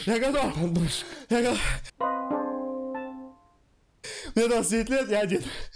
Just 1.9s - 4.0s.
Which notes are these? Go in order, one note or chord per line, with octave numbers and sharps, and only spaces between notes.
C4 B4 D#5 F5 C6
D4 G#4 C5
A5